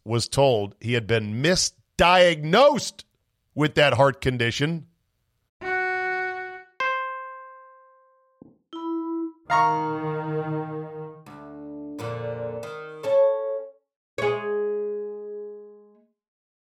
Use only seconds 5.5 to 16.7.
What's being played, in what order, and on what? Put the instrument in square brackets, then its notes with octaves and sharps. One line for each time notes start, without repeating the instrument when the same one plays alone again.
[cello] F#4
[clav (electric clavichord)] C5
[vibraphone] E4 B5
[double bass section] D#3 [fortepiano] F5 A#5 C#6
[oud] D2
F2 A#2 D3
D#3
C#4 A4 C#5
G#3 C#5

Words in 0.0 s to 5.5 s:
was told he had been misdiagnosed with that heart condition